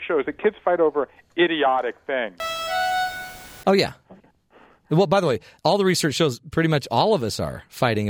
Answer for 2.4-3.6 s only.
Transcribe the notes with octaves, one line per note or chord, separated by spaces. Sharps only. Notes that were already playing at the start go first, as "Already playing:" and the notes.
Already playing: E5
F#5